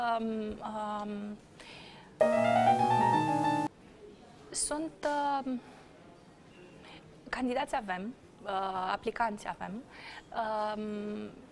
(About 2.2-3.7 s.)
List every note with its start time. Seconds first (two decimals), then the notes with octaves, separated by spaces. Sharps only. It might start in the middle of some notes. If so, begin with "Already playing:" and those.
2.21 A#3 D#5
2.32 A#2 E5
2.44 F5
2.51 A#2 F#5
2.66 B2 G5
2.79 B2 G#5
2.90 A5
2.97 G#3 A#5
3.13 D#3 A5
3.28 D4 G#5
3.43 D4 A5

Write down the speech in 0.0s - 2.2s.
um,